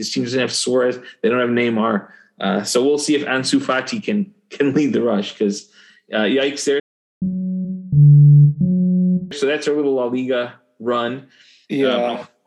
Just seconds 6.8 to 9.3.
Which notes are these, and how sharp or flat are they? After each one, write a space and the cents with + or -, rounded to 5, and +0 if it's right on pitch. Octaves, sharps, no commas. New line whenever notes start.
F#3 +5
D3 -15
F#3 -30